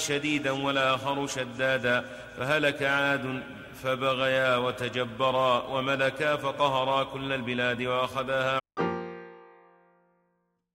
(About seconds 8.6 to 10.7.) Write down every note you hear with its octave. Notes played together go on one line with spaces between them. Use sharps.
F3 A#3 G4 D6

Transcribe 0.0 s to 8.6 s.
شديدا والآخر شدادا فهلك عاد فبغيا وتجبرا وملكا فقهرا كل البلاد واخذاها